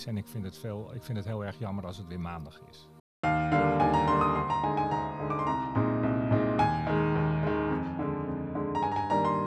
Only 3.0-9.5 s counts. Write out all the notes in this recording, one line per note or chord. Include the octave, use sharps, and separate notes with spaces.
D#2 F5
D3 G3 A#3 F5
D#2 G#5
A#5
D3 G3 A#3 C6
D#6
D2 C6
A#5
D3 G#3 D#4 G#5
G#5
D2 A#5
D3 G#3 D#4
D6
C6
C2 A#5
A#2 G#3 C4 D#4
C2
A#2 G#3 C4 D#4
D#2 G#5
D#3 G#3
D#2
D#3 G#3
F2
D3 G#3
F2
D3 G#3
A#5
G2 G#5
A#5
G#5
D#3 G3 A#3 D4 A#5
C6